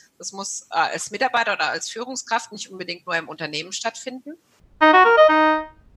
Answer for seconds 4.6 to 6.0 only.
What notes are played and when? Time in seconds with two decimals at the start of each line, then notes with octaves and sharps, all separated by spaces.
4.81 D#4
4.93 F#4
5.05 A#4
5.17 D#5
5.29 D#4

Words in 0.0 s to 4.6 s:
Das muss äh, als Mitarbeiter oder als Führungskraft nicht unbedingt nur im Unternehmen stattfinden,